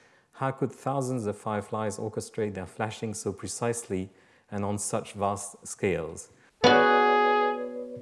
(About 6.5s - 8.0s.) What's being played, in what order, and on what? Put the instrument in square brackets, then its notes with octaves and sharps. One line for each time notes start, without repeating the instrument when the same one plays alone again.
[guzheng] B3 F#4 [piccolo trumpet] G#4 [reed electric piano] B4 C#5 D5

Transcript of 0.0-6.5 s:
How could thousands of fireflies orchestrate their flashing so precisely and on such vast scales?